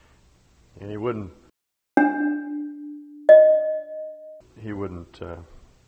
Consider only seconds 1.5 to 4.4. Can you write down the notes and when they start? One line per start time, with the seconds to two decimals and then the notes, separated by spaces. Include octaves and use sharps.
1.97 D4
3.29 D#5